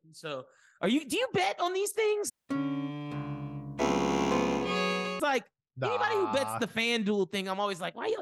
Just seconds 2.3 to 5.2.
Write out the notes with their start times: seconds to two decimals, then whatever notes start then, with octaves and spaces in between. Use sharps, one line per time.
2.50 D3 C#4
3.11 C#2
3.79 C#2 F#3 A3 B3 C4 E5
4.31 B3 C5
4.63 F#3 G#4 C#5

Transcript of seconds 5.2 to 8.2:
Like anybody who bets the FanDuel thing, I'm always like, why y'all?